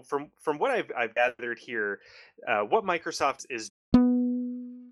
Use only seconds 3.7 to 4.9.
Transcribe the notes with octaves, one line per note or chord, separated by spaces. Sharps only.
B3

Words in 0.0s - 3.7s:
from from what I've, I've gathered here, uh, what Microsoft is